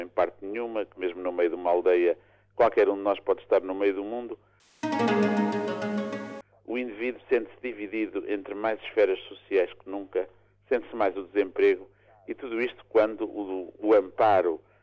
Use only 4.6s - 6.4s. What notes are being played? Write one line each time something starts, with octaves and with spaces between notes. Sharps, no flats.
D#4
C#4
A#3
G#3
G#3
D#4
G#3
F#3
G#3
C#4
C#4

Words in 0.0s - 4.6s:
em parte nenhuma, que mesmo no meio de uma aldeia qualquer um de nós pode estar no meio do mundo,